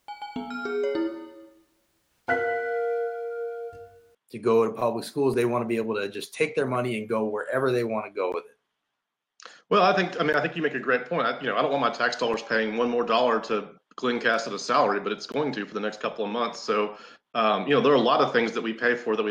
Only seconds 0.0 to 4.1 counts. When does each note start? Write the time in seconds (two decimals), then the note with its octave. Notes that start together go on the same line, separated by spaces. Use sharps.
0.08 G#5
0.22 G#5
0.36 B3
0.50 F6
0.65 G#4
0.84 C#5
0.95 E4
2.28 A#4 F5 F#6 B6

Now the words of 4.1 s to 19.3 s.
to go to public schools? They want to be able to just take their money and go wherever they want to go with it. Well, I think I mean I think you make a great point. I, you know, I don't want my tax dollars paying one more dollar to Glen Casada salary, but it's going to for the next couple of months. So, um, you know, there are a lot of things that we pay for that we